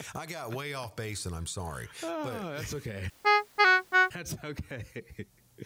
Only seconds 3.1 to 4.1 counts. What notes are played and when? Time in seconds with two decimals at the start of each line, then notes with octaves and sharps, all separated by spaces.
3.26 G#4
3.59 G#4
3.64 F#4
3.93 F#4